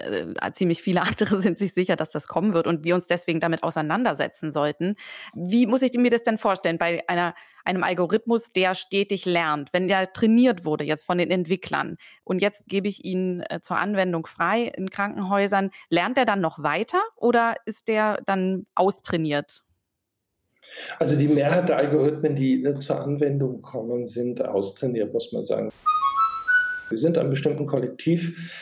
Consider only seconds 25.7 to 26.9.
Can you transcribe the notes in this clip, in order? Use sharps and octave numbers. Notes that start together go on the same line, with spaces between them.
D#6
C#6
E6
F#6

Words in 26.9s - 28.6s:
Die sind an bestimmten Kollektiv